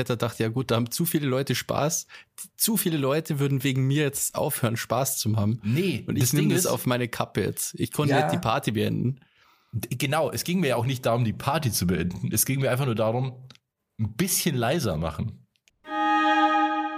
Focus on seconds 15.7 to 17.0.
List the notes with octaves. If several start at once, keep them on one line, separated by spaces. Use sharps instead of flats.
D#4 G#5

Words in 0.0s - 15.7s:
hätte gedacht, ja gut, da haben zu viele Leute Spaß. Zu viele Leute würden wegen mir jetzt aufhören, Spaß zu haben. Nee, Und ich nehme das auf meine Kappe jetzt. Ich konnte Ja. nicht die Party beenden. Genau, es ging mir ja auch nicht darum, die Party zu beenden. Es ging mir einfach nur darum, ein bisschen leiser machen.